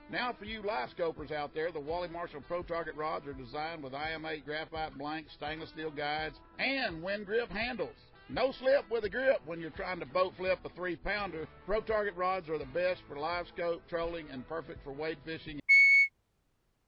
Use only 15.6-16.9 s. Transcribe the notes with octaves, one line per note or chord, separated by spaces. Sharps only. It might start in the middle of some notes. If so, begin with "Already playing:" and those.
C#7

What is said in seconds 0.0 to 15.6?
Now, for you live scopers out there, the Wally Marshall Pro Target rods are designed with IM8 graphite blanks, stainless steel guides, and wind grip handles. No slip with a grip when you're trying to boat flip a three pounder. Pro Target rods are the best for live scope, trolling, and perfect for wade fishing